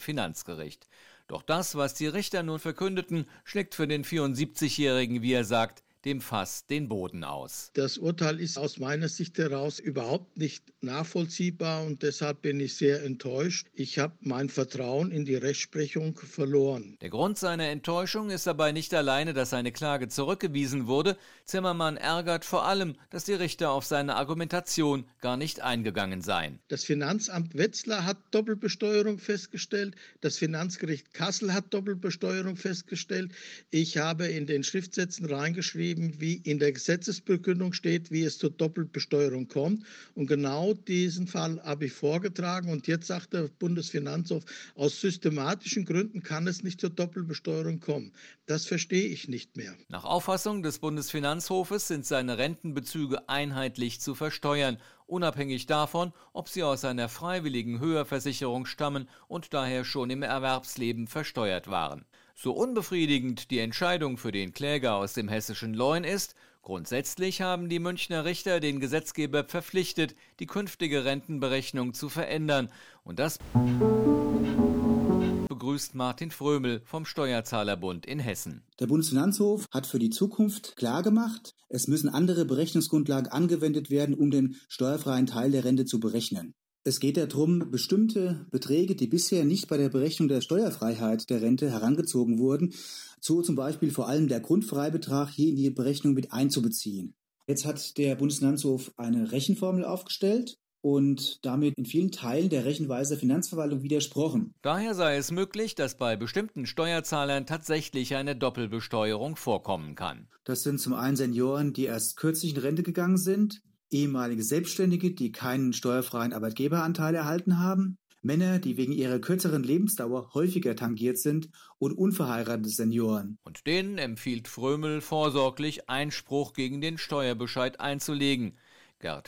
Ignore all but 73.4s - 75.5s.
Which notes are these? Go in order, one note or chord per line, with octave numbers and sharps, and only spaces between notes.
B2
A3
D4
F#1
E2
F#1
F#3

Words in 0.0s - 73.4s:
Finanzgericht. Doch das, was die Richter nun verkündeten, schlägt für den 74-Jährigen, wie er sagt, dem Fass den Boden aus. Das Urteil ist aus meiner Sicht heraus überhaupt nicht nachvollziehbar und deshalb bin ich sehr enttäuscht. Ich habe mein Vertrauen in die Rechtsprechung verloren. Der Grund seiner Enttäuschung ist dabei nicht alleine, dass seine Klage zurückgewiesen wurde. Zimmermann ärgert vor allem, dass die Richter auf seine Argumentation gar nicht eingegangen seien. Das Finanzamt Wetzlar hat Doppelbesteuerung festgestellt. Das Finanzgericht Kassel hat Doppelbesteuerung festgestellt. Ich habe in den Schriftsätzen reingeschrieben, eben wie in der Gesetzesbegründung steht, wie es zur Doppelbesteuerung kommt. Und genau diesen Fall habe ich vorgetragen. Und jetzt sagt der Bundesfinanzhof, aus systematischen Gründen kann es nicht zur Doppelbesteuerung kommen. Das verstehe ich nicht mehr. Nach Auffassung des Bundesfinanzhofes sind seine Rentenbezüge einheitlich zu versteuern, unabhängig davon, ob sie aus einer freiwilligen Höherversicherung stammen und daher schon im Erwerbsleben versteuert waren. So unbefriedigend die Entscheidung für den Kläger aus dem hessischen Leun ist, grundsätzlich haben die Münchner Richter den Gesetzgeber verpflichtet, die künftige Rentenberechnung zu verändern. Und das